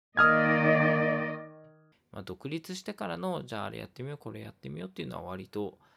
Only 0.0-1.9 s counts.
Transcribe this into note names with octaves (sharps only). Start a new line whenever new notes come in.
D#3 A#3 D5 D#5 D#6 F6 G#6